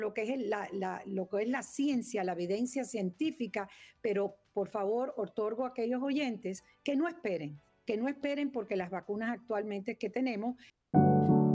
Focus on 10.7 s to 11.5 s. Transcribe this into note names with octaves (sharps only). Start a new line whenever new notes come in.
G1 G2 D3 F#3 A3 F#5
D3 F#3 A3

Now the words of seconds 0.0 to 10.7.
lo que es la, lo que es la ciencia, la evidencia científica, pero por favor, otorgo a aquellos oyentes que no esperen, que no esperen porque las vacunas actualmente que tenemos